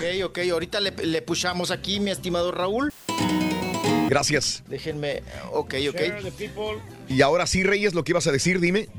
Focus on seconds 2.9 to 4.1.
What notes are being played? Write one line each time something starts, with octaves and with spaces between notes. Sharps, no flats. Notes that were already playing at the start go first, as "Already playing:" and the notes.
E4
E2 D#3 F#3 D#4
D#4
D#4
A#4
F#4
E4
E2 D#3 A#3 G#4